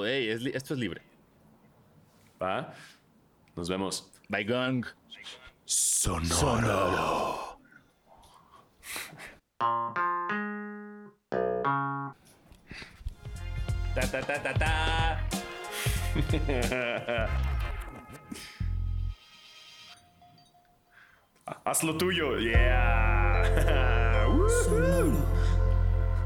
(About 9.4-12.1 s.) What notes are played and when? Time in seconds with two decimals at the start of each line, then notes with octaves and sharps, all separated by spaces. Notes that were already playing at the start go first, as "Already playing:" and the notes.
9.61 A#2
9.96 F3
10.29 G#3
11.32 B1
11.65 C#3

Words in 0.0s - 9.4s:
esto es libre. ¿Va? Nos vemos. Bye, gang. Sonoro.